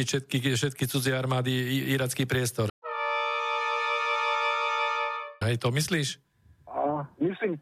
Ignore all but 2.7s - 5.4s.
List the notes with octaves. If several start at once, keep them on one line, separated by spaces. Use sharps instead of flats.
A4 A#4 D5 A5 C#6 D#6